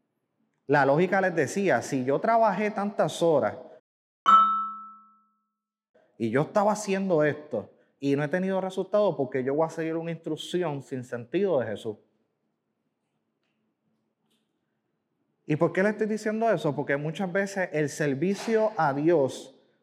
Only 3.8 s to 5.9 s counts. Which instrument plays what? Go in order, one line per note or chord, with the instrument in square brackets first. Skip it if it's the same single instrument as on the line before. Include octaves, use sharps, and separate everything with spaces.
[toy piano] C#6 E6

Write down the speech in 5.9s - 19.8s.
y yo estaba haciendo esto y no he tenido resultado, porque yo voy a seguir una instrucción sin sentido de Jesús. ¿Y por qué le estoy diciendo eso? Porque muchas veces el servicio a Dios